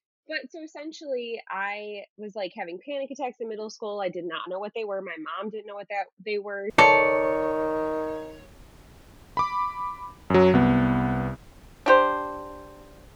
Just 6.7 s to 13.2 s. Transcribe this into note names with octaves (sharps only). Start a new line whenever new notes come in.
D#3 A4 C#5 D5 C#7
B5 D6
F#2 F#3
C2 B3
D4 G4 C5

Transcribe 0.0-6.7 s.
but so essentially, I was like having panic attacks in middle school. I did not know what they were. My mom didn't know what that they were.